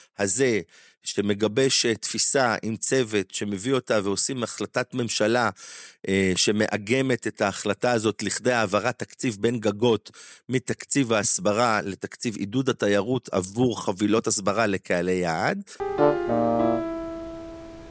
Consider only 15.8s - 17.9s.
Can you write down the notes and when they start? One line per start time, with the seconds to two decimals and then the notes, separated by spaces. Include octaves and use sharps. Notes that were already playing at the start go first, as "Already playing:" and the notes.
Already playing: G4 G#4
15.98 D3 F4
16.29 A#2 D#4
16.59 E4